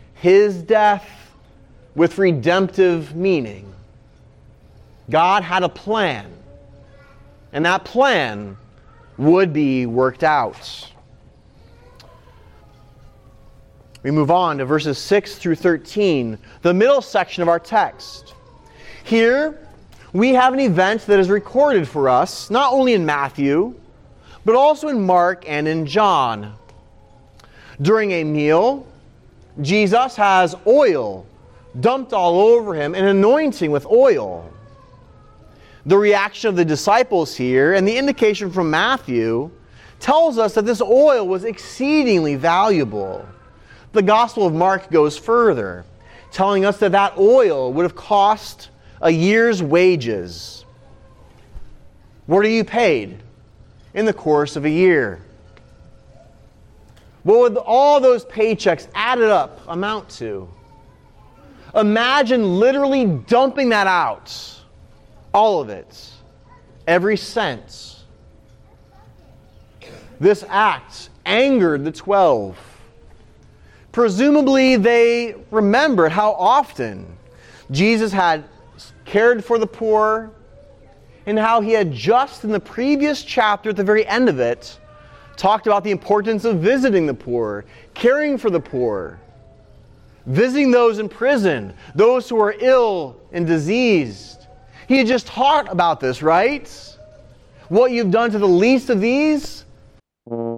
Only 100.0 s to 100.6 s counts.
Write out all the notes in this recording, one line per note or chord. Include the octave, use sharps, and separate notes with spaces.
A#2